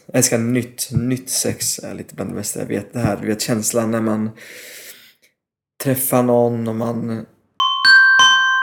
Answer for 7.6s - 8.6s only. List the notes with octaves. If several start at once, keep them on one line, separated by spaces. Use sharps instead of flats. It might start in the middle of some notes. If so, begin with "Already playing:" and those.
Already playing: C6 C#6
G6
C6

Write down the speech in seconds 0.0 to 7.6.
Jag älskar nytt. Nytt sex är lite bland det bästa jag vet. Det här, du vet känslan när man träffar någon och man